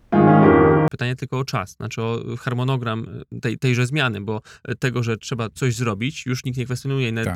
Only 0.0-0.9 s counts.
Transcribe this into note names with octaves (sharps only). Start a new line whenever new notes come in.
G#2 D#3 F4 G#4
C#4 F4
F2 D#3 G4 A#4
D#3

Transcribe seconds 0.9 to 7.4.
Pytanie tylko o czas, znaczy o harmonogram tej, tejże zmiany, bo tego, że trzeba coś zrobić, już nikt nie kwestionuje, nawet Tak.